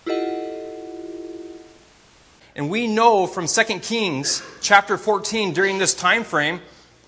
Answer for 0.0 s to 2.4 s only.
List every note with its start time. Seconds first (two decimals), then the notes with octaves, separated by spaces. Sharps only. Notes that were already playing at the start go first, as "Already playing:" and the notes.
0.06 E4 F4 G4 A4 D#5 F#5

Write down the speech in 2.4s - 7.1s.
And we know from 2 Kings chapter 14 during this time frame